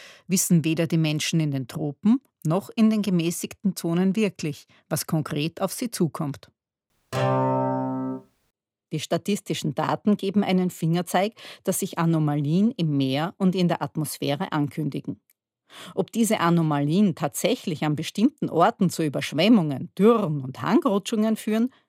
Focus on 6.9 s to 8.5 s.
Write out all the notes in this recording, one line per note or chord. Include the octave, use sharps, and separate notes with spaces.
C3 G3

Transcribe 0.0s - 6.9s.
wissen weder die Menschen in den Tropen noch in den gemäßigten Zonen wirklich, was konkret auf sie zukommt.